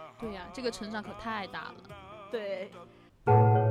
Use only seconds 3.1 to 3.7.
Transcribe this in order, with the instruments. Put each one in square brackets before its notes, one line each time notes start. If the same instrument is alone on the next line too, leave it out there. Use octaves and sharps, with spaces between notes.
[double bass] A2 [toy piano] G#4 B4 F#5 A5
[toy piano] G#4 C#5